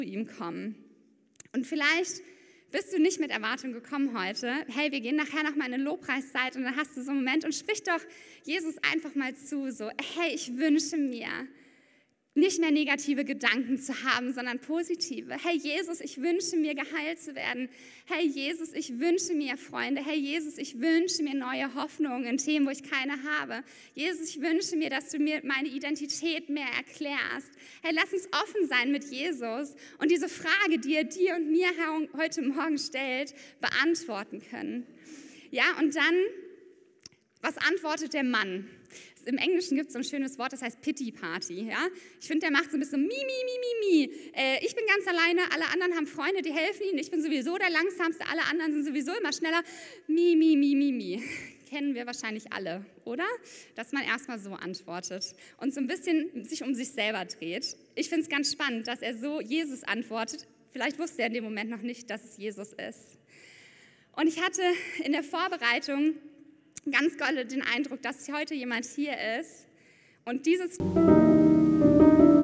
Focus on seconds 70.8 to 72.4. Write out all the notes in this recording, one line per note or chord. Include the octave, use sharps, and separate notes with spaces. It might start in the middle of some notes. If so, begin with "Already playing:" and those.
Already playing: F#2 E3 G3
E4
D#2 C#3 E3 G3 D#4
E2 C3 E3 G3 D4
D#4
D4 E4